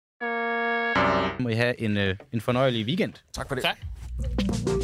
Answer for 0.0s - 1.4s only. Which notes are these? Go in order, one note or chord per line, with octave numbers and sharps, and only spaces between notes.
A#3 C#5
C2 F#2 C3 D5